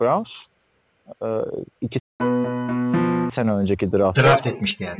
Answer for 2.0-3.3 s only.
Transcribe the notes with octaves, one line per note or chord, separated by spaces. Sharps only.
B2 B4
B2
B2
F3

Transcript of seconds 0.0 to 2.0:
Browns. E, iki